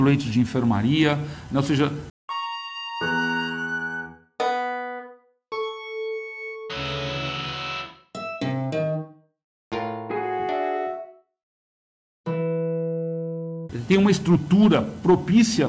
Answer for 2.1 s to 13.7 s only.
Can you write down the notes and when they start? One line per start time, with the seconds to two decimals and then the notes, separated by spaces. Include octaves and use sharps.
2.29 A#5 C#6
3.01 E2 F#6
4.40 B3
5.52 A4 C#6
6.70 D2 C#3 E3 F#3 E4 D#6
8.15 E5
8.41 C3
8.72 D#3
9.72 A2 F4 A#4
10.11 F#4 G#4 G#5
10.49 D4 E5
12.26 E3